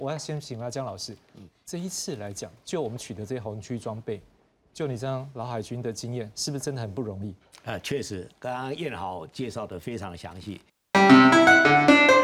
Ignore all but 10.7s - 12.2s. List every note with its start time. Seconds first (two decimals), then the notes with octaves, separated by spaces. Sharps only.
10.95 G3
11.10 C3
11.32 E4
11.47 F#5
11.65 D3
11.88 D4
12.09 C5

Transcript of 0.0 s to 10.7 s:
我要先请阿江老师，这一次来讲，就我们取得这些红区装备，就你这样老海军的经验，是不是真的很不容易？啊，确实，刚刚燕豪介绍的非常详细。